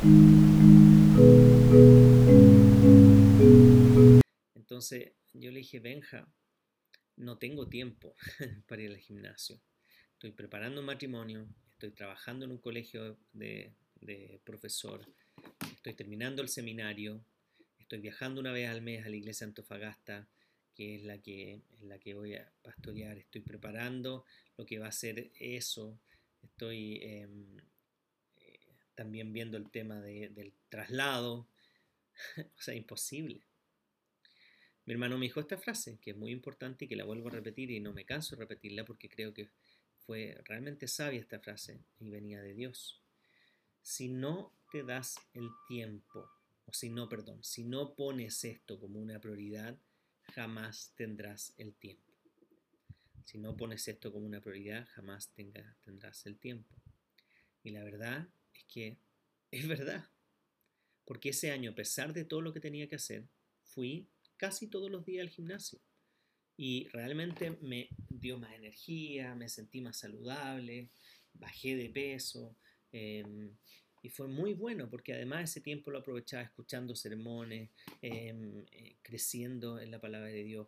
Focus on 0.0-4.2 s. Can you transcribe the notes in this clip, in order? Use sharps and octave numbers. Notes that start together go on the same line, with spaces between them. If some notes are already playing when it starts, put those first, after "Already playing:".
D#3 G#3 D#4
D#3 G#3 D#4
B2 B3 G#4 B4
B2 B3 G#4 B4
G#2 G#3 C#4 B4
G#2 G#3 C#4 B4
B2 B3 G#4
B2 B3 G#4